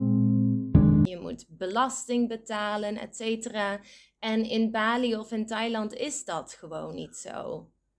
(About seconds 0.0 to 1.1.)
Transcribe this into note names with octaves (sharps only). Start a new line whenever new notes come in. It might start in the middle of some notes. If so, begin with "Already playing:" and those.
Already playing: A#2 G#3 C4
F2 D#3 G#3 D4